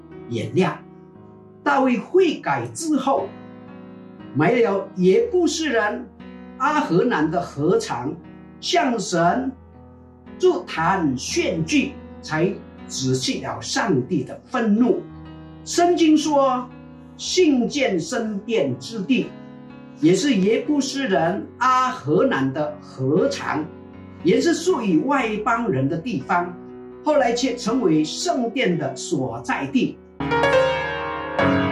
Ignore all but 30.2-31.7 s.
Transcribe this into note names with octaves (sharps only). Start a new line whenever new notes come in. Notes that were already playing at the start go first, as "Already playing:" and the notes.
Already playing: D#2 C#3
A#4
C#5
C5
G#1 F#2 C#3 C#5